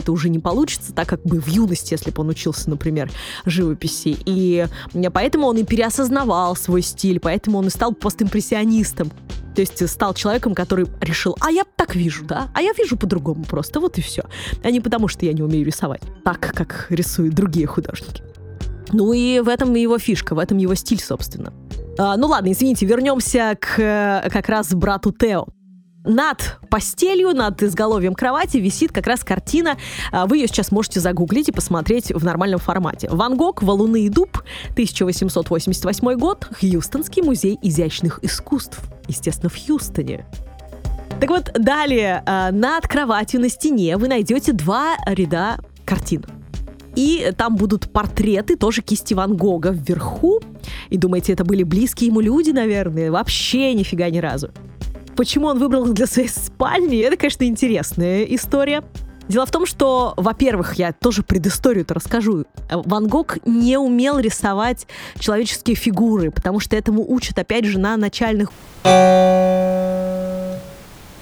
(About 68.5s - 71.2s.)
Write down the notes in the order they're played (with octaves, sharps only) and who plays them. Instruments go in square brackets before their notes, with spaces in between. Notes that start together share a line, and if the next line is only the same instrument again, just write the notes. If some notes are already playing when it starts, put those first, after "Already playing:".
[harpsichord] F#3 G4 G5